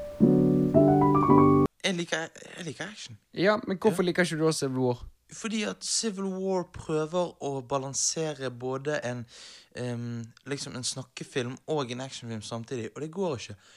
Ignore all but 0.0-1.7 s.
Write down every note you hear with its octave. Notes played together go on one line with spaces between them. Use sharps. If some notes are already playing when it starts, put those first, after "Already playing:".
Already playing: D5
D3 F#3 B3
D3 G3 D4 E5
F#5
B5
D6
C#6
G2 D3 G3 B3 D4 B5
C#6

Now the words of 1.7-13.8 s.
jeg liker, jeg liker action. Ja, men hvorfor liker ikke du også Civil War? Fordi at Civil War prøver å balansere både en um, liksom en snakkefilm og en actionfilm samtidig, og det går ikke.